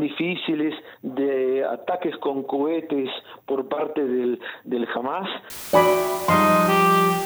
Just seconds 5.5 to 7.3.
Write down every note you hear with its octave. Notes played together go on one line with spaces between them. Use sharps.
F#4 D5 E5 G5 G#5 B5
F3 G3 G#3 D#4 C6
G4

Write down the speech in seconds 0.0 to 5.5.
difíciles de ataques con cohetes por parte del, del Hamas,